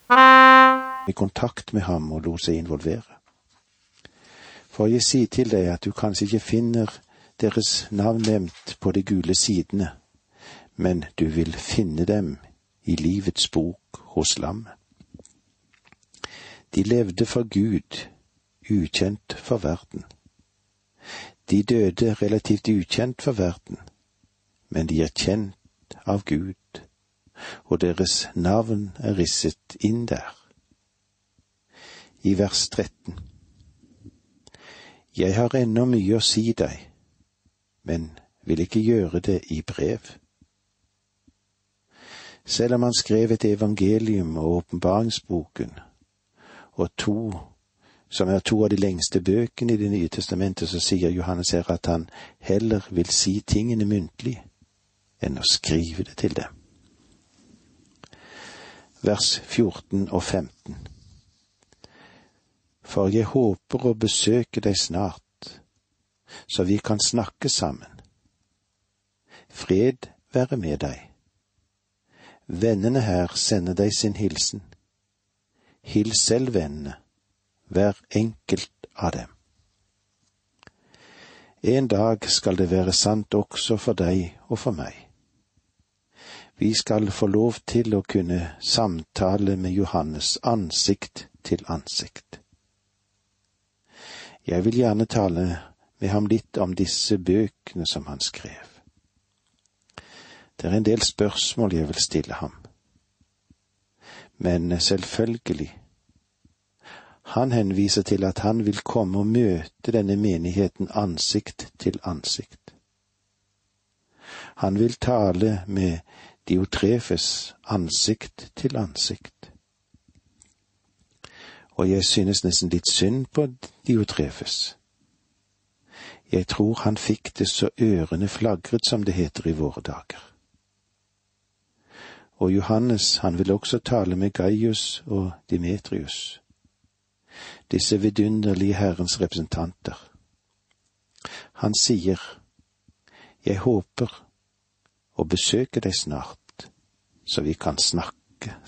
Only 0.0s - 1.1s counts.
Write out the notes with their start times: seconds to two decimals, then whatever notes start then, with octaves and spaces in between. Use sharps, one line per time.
0.11 B3
0.16 C4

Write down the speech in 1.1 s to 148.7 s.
i kontakt med ham og lot seg involvere. For jeg sier til deg at du kanskje ikke finner deres navn nevnt på de gule sidene, men du vil finne dem i livets bok hos lammet. De levde for Gud, ukjent for verden. De døde relativt ukjent for verden, men de er kjent av Gud, og deres navn er risset inn der. I vers 13. Jeg har ennå mye å si deg, men vil ikke gjøre det i brev. Selv om han skrev et evangelium og åpenbaringsboken, og to, som er to av de lengste bøkene i Det nye testamentet, så sier Johannes her at han heller vil si tingene muntlig enn å skrive det til dem. Vers 14 og 15 For jeg håper å besøke deg snart så vi kan snakke sammen. Fred være med deg. Vennene her sender deg sin hilsen. Hils selv vennene, hver enkelt av dem. En dag skal det være sant også for deg og for meg. Vi skal få lov til å kunne samtale med Johannes ansikt til ansikt. Jeg vil gjerne tale med ham litt om disse bøkene som han skrev. Det er en del spørsmål jeg vil stille ham. Men selvfølgelig, han henviser til at han vil komme og møte denne menigheten ansikt til ansikt. Han vil tale med Diotrefes ansikt til ansikt. Og jeg synes nesten litt synd på Diotrefes jeg tror han fikk det så ørene flagret, som det heter i våre dager. Og Johannes, han vil også tale med Gaius og Demetrius, disse vidunderlige Herrens representanter. Han sier, Jeg håper å besøke deg snart, så vi kan snakke